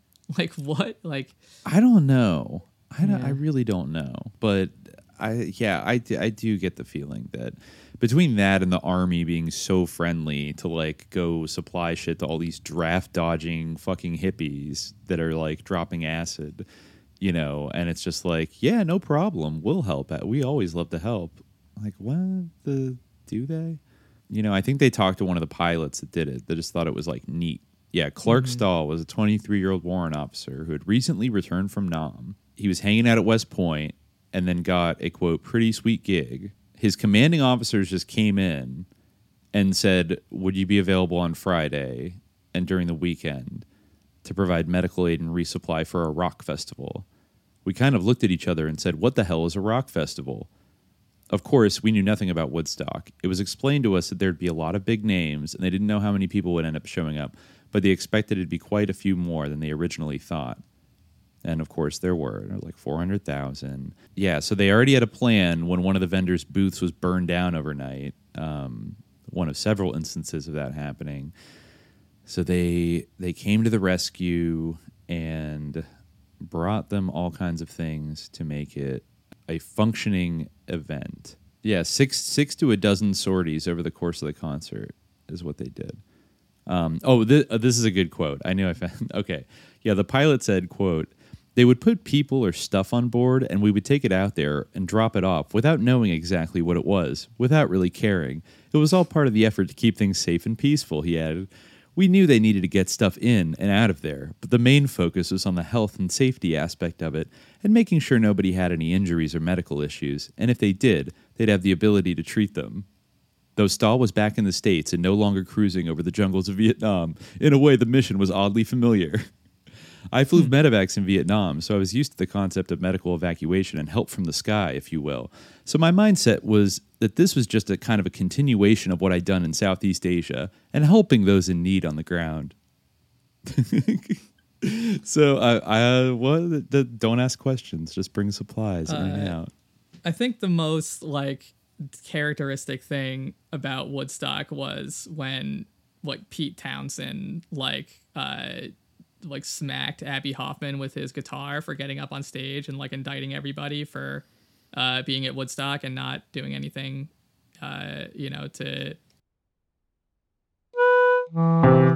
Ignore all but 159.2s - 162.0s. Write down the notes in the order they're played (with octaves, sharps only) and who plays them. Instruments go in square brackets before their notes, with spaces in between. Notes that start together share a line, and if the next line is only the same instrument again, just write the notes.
[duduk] B4
E3
[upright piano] C3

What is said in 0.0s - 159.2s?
Like what? Like I don't know. I don't, I really don't know, but I yeah, I, I do get the feeling that between that and the army being so friendly to like go supply shit to all these draft dodging fucking hippies that are like dropping acid, you know, and it's just like, yeah, no problem. We'll help. We always love to help. Like, what the do they? You know, I think they talked to one of the pilots that did it. They just thought it was like neat. Yeah, Clark mm-hmm. Stahl was a 23 year old warrant officer who had recently returned from Nam. He was hanging out at West Point and then got a quote, pretty sweet gig. His commanding officers just came in and said, Would you be available on Friday and during the weekend to provide medical aid and resupply for a rock festival? We kind of looked at each other and said, What the hell is a rock festival? Of course, we knew nothing about Woodstock. It was explained to us that there'd be a lot of big names, and they didn't know how many people would end up showing up, but they expected it'd be quite a few more than they originally thought. And of course, there were like 400,000. Yeah, so they already had a plan when one of the vendors' booths was burned down overnight. Um, one of several instances of that happening. So they they came to the rescue and brought them all kinds of things to make it a functioning event. Yeah, six six to a dozen sorties over the course of the concert is what they did. Um, oh, th- uh, this is a good quote. I knew I found. Okay, yeah, the pilot said, "quote They would put people or stuff on board, and we would take it out there and drop it off without knowing exactly what it was, without really caring. It was all part of the effort to keep things safe and peaceful." He added. We knew they needed to get stuff in and out of there, but the main focus was on the health and safety aspect of it and making sure nobody had any injuries or medical issues, and if they did, they'd have the ability to treat them. Though Stahl was back in the States and no longer cruising over the jungles of Vietnam, in a way the mission was oddly familiar. I flew medevacs in Vietnam, so I was used to the concept of medical evacuation and help from the sky, if you will. So my mindset was that this was just a kind of a continuation of what I'd done in Southeast Asia and helping those in need on the ground. so I, I what? The, don't ask questions. Just bring supplies in and Uh, out. I think the most like characteristic thing about Woodstock was when like Pete Townshend like uh like smacked Abbie Hoffman with his guitar for getting up on stage and like indicting everybody for uh being at Woodstock and not doing anything uh you know to